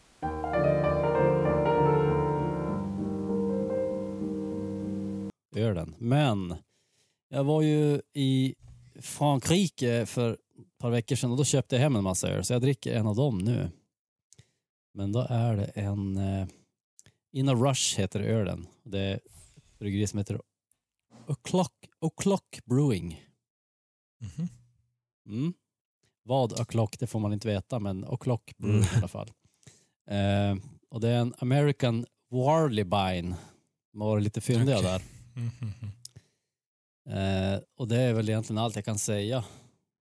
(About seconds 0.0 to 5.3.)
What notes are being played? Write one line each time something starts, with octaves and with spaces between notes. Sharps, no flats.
D#2 G5
F5
D3 F3 D5
D#5
D#2 D5
A#4
D3 F3 C5
D#2 D5
A#4
D3 F3
A4
D#2
D3 F3
G2
D#3 G3
G2 A#4
C5
D#3 G3
C5
G2
D#3 G3
G2
D#3 G3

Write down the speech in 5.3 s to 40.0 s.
ölen. Men jag var ju i Frankrike för ett par veckor sedan och då köpte jag hem en massa öl så jag dricker en av dem nu. Men då är det en eh, in a Rush heter ölen. Det är ett bryggeri som heter O'Clock, O'Clock Brewing. Mhm. Mm. Vad O'Clock, det får man inte veta, men O'Clock Brewing i alla fall. Eh, och det är en American Warlebine. De varit lite fyndiga Okej. där. Mhm. Eh, och det är väl egentligen allt jag kan säga